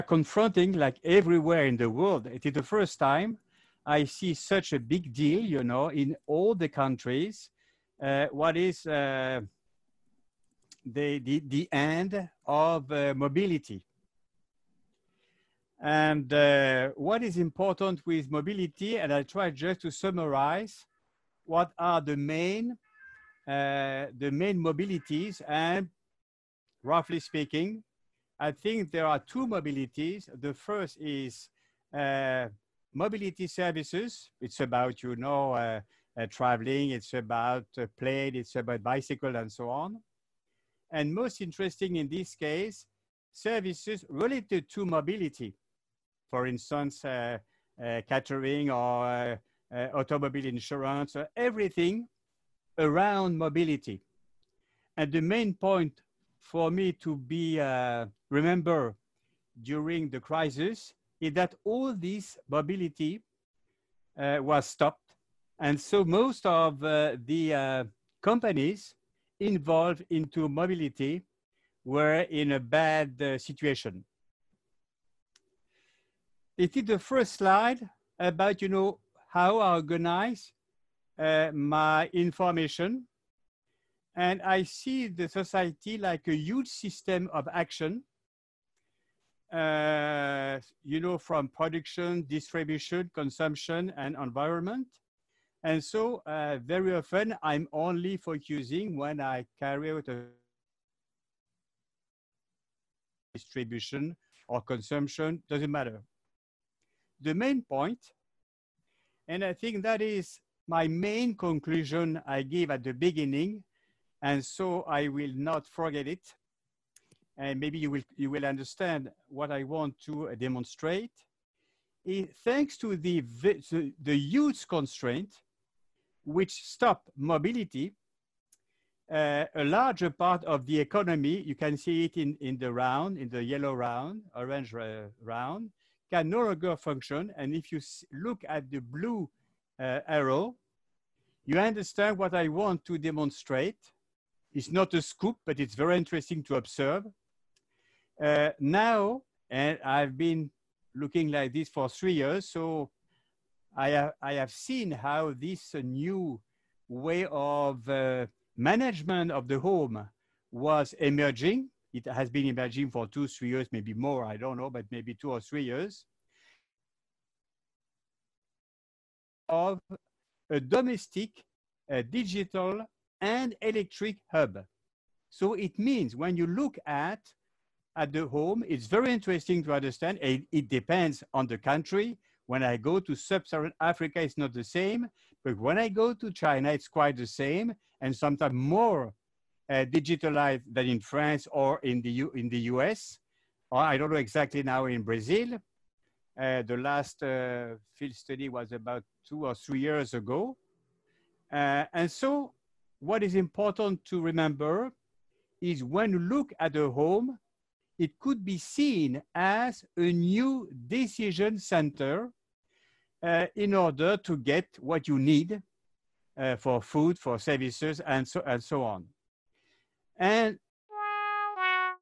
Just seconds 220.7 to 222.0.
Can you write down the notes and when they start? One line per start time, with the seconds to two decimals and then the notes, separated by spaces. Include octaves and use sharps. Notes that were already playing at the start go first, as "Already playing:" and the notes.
220.91 G#4
221.56 F#4